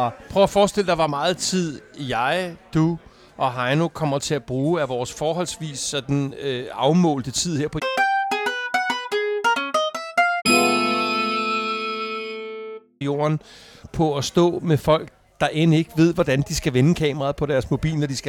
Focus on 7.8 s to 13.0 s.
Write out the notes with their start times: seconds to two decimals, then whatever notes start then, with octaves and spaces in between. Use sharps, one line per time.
7.82 C5
7.97 G5
8.31 G#4
8.46 B4
8.74 F#5
8.90 B4
9.12 G#4
9.44 A#4
9.56 C#4
9.74 D#5
9.95 E5
10.18 F5
10.46 G#3 B3 F4 A4 E5 E6 D#7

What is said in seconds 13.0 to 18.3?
jorden på at stå med folk, der end ikke ved, hvordan de skal vende kameraet på deres mobil, når de skal